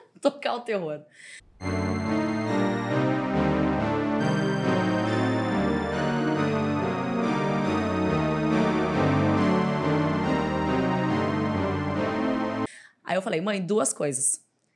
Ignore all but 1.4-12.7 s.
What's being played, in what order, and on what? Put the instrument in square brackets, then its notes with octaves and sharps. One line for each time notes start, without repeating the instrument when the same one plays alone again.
[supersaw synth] F#2 D3 A3 C7
A2 A3 D#4
A#2 G3 A#3 D4 A#6
C3 G3 C4 D#4
D#2 D3 G3 C4 D#4
A2 A3 D4
C3 D#3 G3 G6
A2 F#3 C4 D#4
A2 F#3 C4 D#4 A6
D#2 D3 G3 A#3
D3 F#3 A#3 D#4 F#6
G2 D3 A3 D4 D#6
C3 F#3 A#3
D3 G3 A#3 D#4 D6
F#2 F#3 A3 D#4 D#6
D#2 D#3 A3 D#4
D#2 D#3 F#3 A3 D#4 D6
G2 D3 A3 C4 D#4
D3 F#3 A3 D4 C6
F#2 D#3 A3 D4
D#2 D#3 G3 C4 A#5
C3 F#3 C4 D#4
G2 D3 A3 D#4 C6
F#2 D3 G3 D4
A2 A3 C4 D#4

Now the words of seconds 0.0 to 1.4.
tocar o terror.